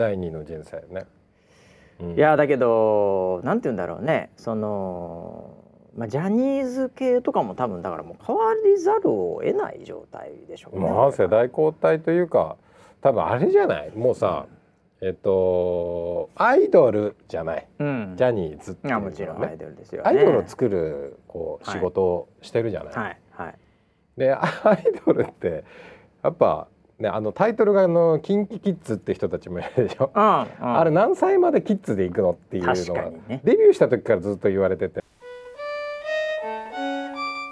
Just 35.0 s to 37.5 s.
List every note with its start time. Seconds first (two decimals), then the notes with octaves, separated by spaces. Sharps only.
35.22 B4
35.57 D5
36.03 D#5 E5
36.40 A3 A4
36.72 C#4 F#5
37.16 D6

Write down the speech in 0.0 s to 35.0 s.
第二の人生ね、うん、いやだけどなんて言うんだろうね。そのまあ、ジャニーズ系とかも多分だからもう変わりざるを得ない状態でしょうね。まあ世代交代というか多分あれじゃない？もうさ、うん、えっとアイドルじゃない、うん、ジャニーズっていうの、ね、もちろんアイドルですよ、ね、アイドルを作るこう仕事をしてるじゃない。はい、はいはい、でアイドルってやっぱね、あのタイトルがあの「キンキキッズ」って人たちもいるでしょ、うんうん、あれ何歳までキッズで行くのっていうのは、ね、デビューした時からずっと言われてて。